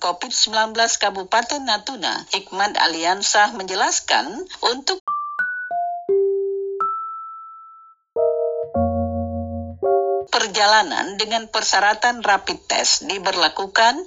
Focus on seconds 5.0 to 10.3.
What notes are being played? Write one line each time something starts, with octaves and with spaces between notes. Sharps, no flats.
D6
F#6
F5
G4
E6
A#4 D#5 E5
F2 A#3 C#5 F5
G4 C#5 F5